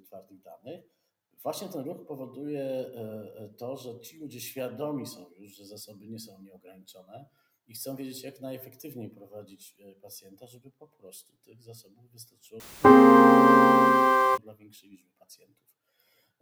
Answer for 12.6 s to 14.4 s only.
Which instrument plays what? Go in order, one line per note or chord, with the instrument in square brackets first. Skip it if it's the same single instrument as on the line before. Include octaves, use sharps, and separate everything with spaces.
[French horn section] C#3 A#3 [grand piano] C4 G#4 [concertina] G4 C5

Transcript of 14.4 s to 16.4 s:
dla większej liczby pacjentów.